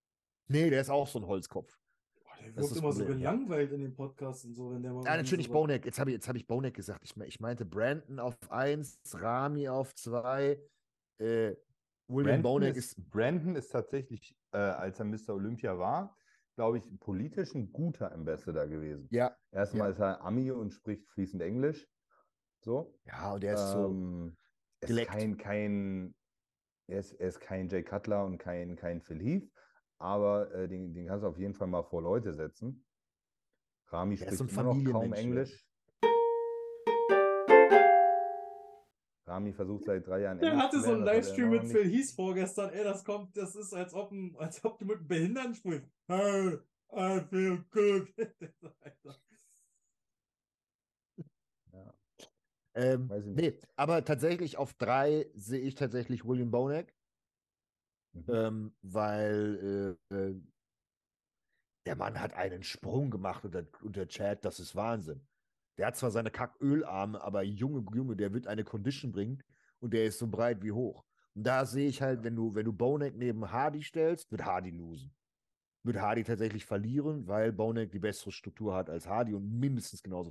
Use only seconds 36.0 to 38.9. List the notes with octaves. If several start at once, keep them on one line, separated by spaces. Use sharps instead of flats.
A#4
A#4
G4 D5
C#4 F4 A4 C5
G4 G#4 C5 F5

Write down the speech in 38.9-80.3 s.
Rami versucht seit drei Jahren Der Englisch hatte so einen er Livestream mit Phil. Heath vorgestern. Ey, das kommt, das ist, als ob, ein, als ob du mit einem Behinderten sprichst. Hey, I feel good. Alter. Ähm, nee, aber tatsächlich auf 3 sehe ich tatsächlich William Bonek. Mhm. Ähm, weil äh, äh, der Mann hat einen Sprung gemacht unter, unter Chad, das ist Wahnsinn. Der hat zwar seine Kackölarme, aber Junge, Junge, der wird eine Condition bringen und der ist so breit wie hoch. Und da sehe ich halt, wenn du, wenn du Bonek neben Hardy stellst, wird Hardy losen. Wird Hardy tatsächlich verlieren, weil Bonek die bessere Struktur hat als Hardy und mindestens genauso